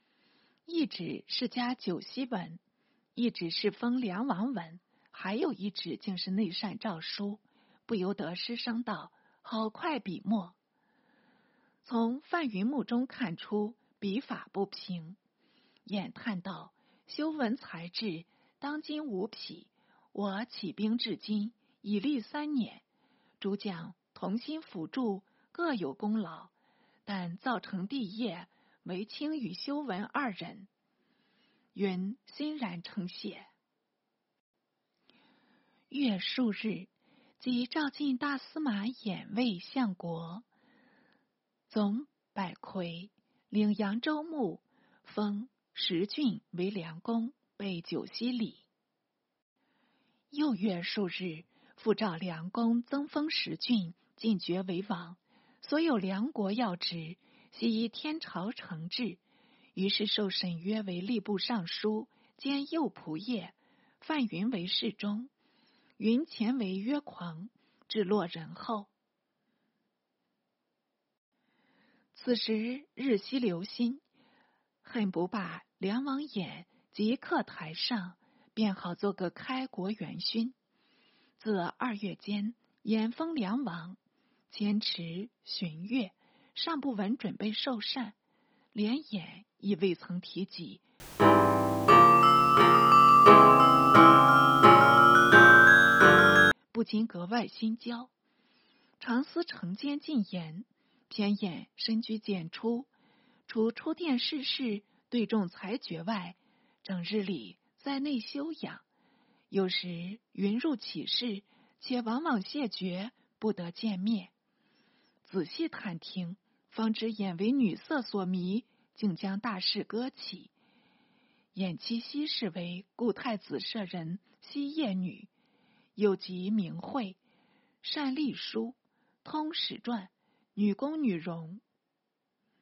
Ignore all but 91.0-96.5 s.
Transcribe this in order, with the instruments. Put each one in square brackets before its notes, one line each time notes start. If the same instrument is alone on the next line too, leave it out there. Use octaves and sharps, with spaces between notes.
[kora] G#2 E3 G3 C4
[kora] C#3 F3 A#3 [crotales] D6
[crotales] E6
[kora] C#3 F3 A#3 [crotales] E6
[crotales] D#6
D6
D6
[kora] C#3 E3 G#3 C4 [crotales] D6
[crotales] E6
[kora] C#3 E3 G#3 C4 [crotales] F6
[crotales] F6
[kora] A#2 F3 G#3 C#4 [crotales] E6
[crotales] F6
F6
F#6
[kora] A#2 F3 G#3 C#4 [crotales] G6
[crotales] G#6
[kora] G2 D3 F3 [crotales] F#6
[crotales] F6
G#6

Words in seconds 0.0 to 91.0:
一纸是加九锡文，一纸是封梁王文，还有一纸竟是内善诏书，不由得失声道：“好快笔墨！”从范云目中看出笔法不平，眼叹道。修文才智，当今无匹。我起兵至今，已历三年，诸将同心辅助，各有功劳。但造成帝业，唯卿与修文二人。云欣然称谢。月数日，即召进大司马演卫相国，董百魁，领扬州牧，封。石郡为梁公，被九溪里。又月数日，复召梁公增封石郡，进爵为王。所有梁国要职，悉依天朝承制。于是受沈约为吏部尚书，兼右仆射；范云为侍中，云前为约狂，至落人后。此时日夕留心，恨不把梁王衍即刻抬上，便好做个开国元勋。自二月间，衍封梁王。坚持巡阅，尚不闻准备受禅，连眼亦未曾提及，